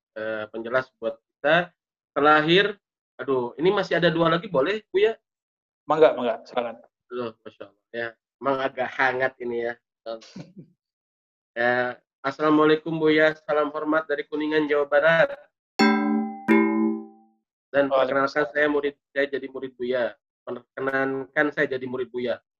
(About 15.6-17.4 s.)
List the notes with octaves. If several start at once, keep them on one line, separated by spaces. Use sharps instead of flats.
A3 D4 G4 G5
A3 E4 G4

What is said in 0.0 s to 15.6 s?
uh, penjelas buat kita. Terakhir Aduh, ini masih ada dua lagi boleh, Bu ya? Mangga, mangga, silakan. Loh, Masya Allah. Ya, emang agak hangat ini ya. ya. Assalamualaikum Buya, salam hormat dari Kuningan, Jawa Barat.